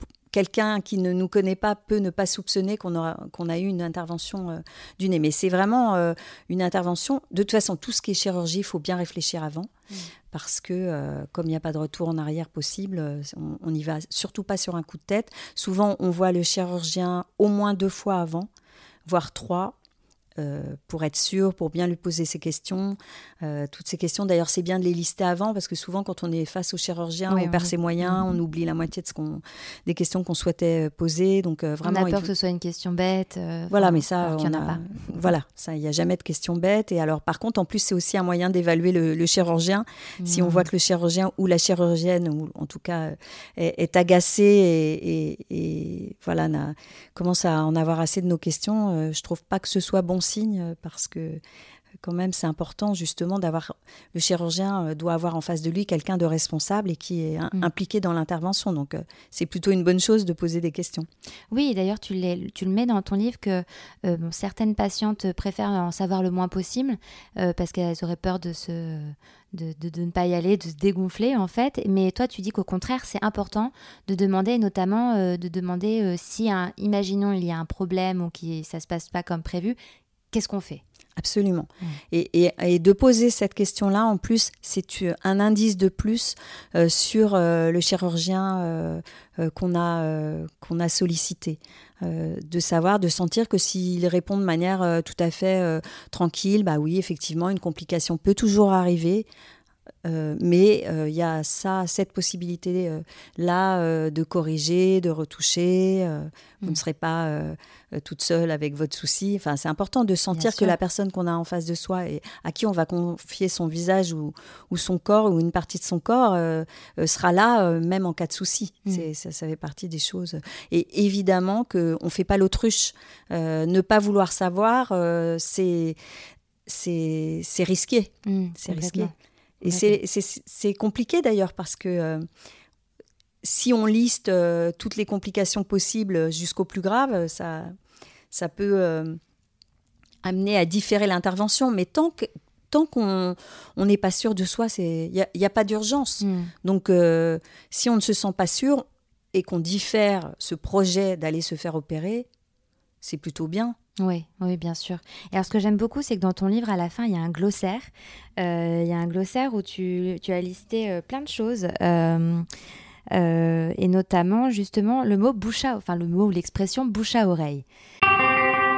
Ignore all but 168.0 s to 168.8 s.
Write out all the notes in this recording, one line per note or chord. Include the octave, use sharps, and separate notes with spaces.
G4
C4
G4
G4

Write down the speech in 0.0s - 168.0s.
quelqu'un qui ne nous connaît pas peut ne pas soupçonner qu'on a eu une intervention euh, du nez. Mais c'est vraiment euh, une intervention. De toute façon, tout ce qui est chirurgie, il faut bien réfléchir avant. Mm. Parce que, euh, comme il n'y a pas de retour en arrière possible, on n'y va surtout pas sur un coup de tête. Souvent, on voit le chirurgien au moins deux fois avant, voire trois. Euh, pour être sûr, pour bien lui poser ses questions. Euh, toutes ces questions, d'ailleurs, c'est bien de les lister avant parce que souvent, quand on est face au chirurgien, on perd ses moyens, on oublie la moitié de ce qu'on, des questions qu'on souhaitait euh, poser. Donc vraiment, on a peur que ce soit une question bête. voilà, mais ça, il n'y en a, pas. Voilà, ça, il n'y a jamais de question bête. Et alors, par contre, en plus, c'est aussi un moyen d'évaluer le, chirurgien. Si on voit que le chirurgien ou la chirurgienne, ou en tout cas, est, agacé et, et voilà, commence à en avoir assez de nos questions, je trouve pas que ce soit bon signe euh, parce que euh, quand même c'est important justement d'avoir le chirurgien euh, doit avoir en face de lui quelqu'un de responsable et qui est mm. impliqué dans l'intervention donc c'est plutôt une bonne chose de poser des questions. Oui, d'ailleurs tu, tu le mets dans ton livre que certaines patientes préfèrent en savoir le moins possible parce qu'elles auraient peur de se de, de, ne pas y aller, de se dégonfler en fait. Mais toi, tu dis qu'au contraire, c'est important de demander, notamment de demander si, un, imaginons, il y a un problème ou que ça se passe pas comme prévu, qu'est-ce qu'on fait? Absolument. Et, et, de poser cette question-là, en plus, c'est un indice de plus euh, sur euh, le chirurgien euh, qu'on a, qu'on a sollicité. de savoir, de sentir que s'il répond de manière tout à fait tranquille, bah oui, effectivement, une complication peut toujours arriver. Euh, mais euh, il y a ça, cette possibilité euh, là de corriger, de retoucher. Vous ne mm. serez pas toute seule avec votre souci. Enfin, c'est important de sentir que la personne qu'on a en face de soi et à qui on va confier son visage ou, ou son corps ou une partie de son corps sera là même en cas de souci. Mm. Ça, ça fait partie des choses. Et évidemment qu'on ne fait pas l'autruche. ne pas vouloir savoir, c'est c'est risqué. Mm, c'est risqué. Et c'est compliqué d'ailleurs parce que euh, si on liste euh, toutes les complications possibles jusqu'au plus grave, ça, ça peut euh, amener à différer l'intervention. Mais tant que tant qu'on n'est pas sûr de soi, il n'y a, a, pas d'urgence. Hmm. Donc, si on ne se sent pas sûr, et qu'on diffère ce projet d'aller se faire opérer, c'est plutôt bien. Oui, oui, bien sûr. Et alors, ce que j'aime beaucoup, c'est que dans ton livre, à la fin, il y a un glossaire. Euh, il y a un glossaire où tu, as listé euh, plein de choses. Euh, et notamment, justement, le mot bouche à, enfin, le mot ou l'expression bouche à oreille.